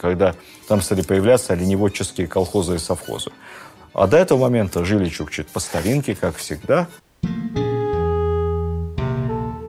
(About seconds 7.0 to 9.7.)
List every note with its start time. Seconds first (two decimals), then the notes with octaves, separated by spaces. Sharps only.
7.23 F3 A3 A#3
7.56 A#2 C#4 D4 G#4
7.93 E2
8.98 A#1 D#2 C3
9.29 A4